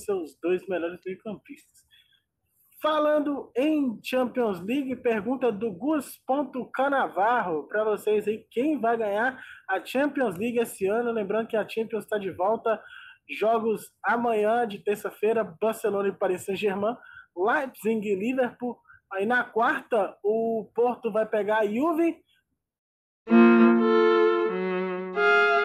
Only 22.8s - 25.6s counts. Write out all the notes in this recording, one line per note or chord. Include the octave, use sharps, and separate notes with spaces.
F3 A#3
F4 A4
F#3
G#4 F5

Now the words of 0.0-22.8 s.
seus dois melhores meio-campistas. Falando em Champions League, pergunta do Gus Canavarro para vocês aí, quem vai ganhar a Champions League esse ano? Lembrando que a Champions está de volta, jogos amanhã de terça-feira, Barcelona e Paris Saint-Germain, Leipzig e Liverpool. Aí na quarta, o Porto vai pegar a Juve